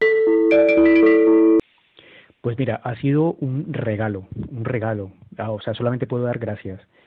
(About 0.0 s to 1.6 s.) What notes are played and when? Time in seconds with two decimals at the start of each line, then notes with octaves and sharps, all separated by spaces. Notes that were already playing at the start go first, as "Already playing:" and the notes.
0.01 A4 B6
0.27 E4
0.51 D5 D7
0.69 D7
0.77 E4
0.86 B6
0.96 D7
1.03 A4 B6
1.27 E4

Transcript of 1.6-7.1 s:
Pues mira, ha sido un regalo, un regalo. Ah, o sea, solamente puedo dar gracias.